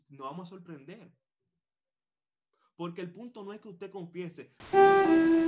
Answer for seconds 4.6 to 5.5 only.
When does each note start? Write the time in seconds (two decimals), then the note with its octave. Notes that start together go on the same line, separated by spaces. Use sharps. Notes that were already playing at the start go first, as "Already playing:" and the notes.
4.75 G4
5.08 E4